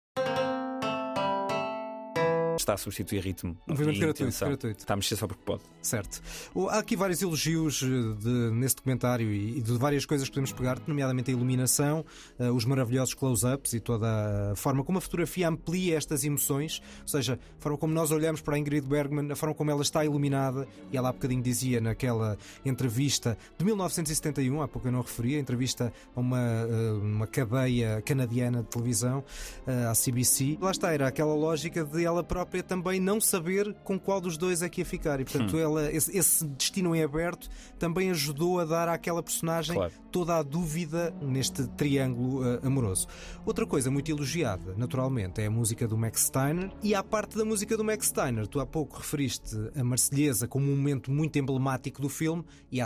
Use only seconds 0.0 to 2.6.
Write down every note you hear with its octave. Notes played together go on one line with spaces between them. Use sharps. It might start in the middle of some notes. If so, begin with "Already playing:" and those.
C4
A#3
C4
A3
G3
A3
E3